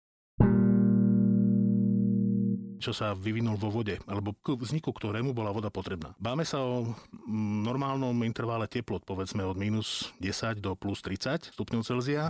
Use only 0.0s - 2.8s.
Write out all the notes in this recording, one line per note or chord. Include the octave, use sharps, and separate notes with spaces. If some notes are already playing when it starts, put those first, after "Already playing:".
A#2 G3